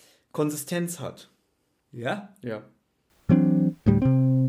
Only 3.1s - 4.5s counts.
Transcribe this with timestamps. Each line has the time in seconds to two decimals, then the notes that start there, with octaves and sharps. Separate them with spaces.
3.29 E3 F#3 C4 D4
3.86 D2 A2 G3
4.02 C3 C4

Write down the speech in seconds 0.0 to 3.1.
Konsistenz hat. Ja? Ja.